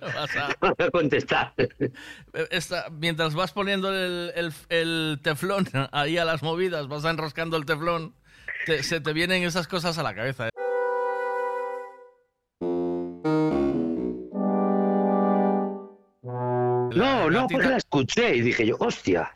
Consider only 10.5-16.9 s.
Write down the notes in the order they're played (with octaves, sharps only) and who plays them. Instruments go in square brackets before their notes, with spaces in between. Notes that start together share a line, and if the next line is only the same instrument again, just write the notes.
[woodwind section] C4 G4 A#4 B4
[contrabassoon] F2
D#3
C#2
E2
B1
[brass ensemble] G3 G#3 B3 D4 G4 D5
B2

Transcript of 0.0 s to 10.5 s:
Vas a- Vas a contestar. eh, esta- mientras vas poniendo el, el- el teflón ahí a las movidas, vas enroscando el teflón, te- se te vienen esas cosas a la cabeza.